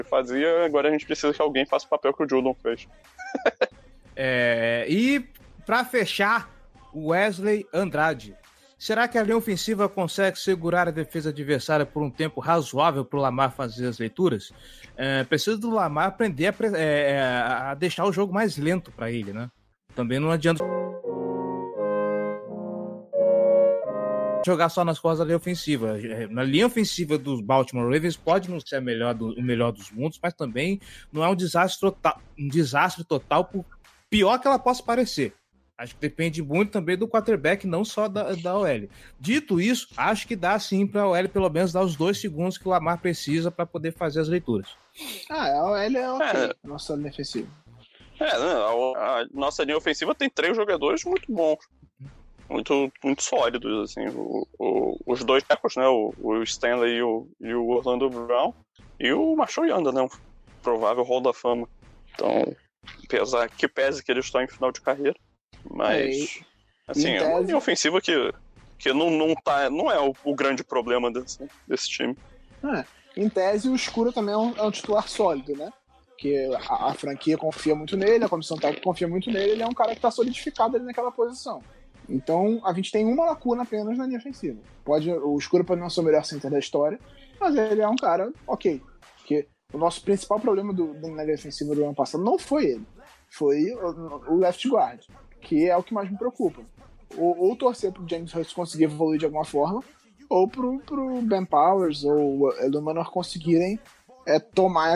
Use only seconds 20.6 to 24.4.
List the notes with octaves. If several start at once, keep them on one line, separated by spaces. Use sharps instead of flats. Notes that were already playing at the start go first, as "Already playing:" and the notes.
Already playing: A#2 F#3 G#4 C5
F2 C3 F#3 F#4 A#4
G#2 D#3 G#3 G#4 C5
A#2 F3 G#3
A#2 F3 G#3 A#4 C#5
D#2 C#3 G#3 C5 D#5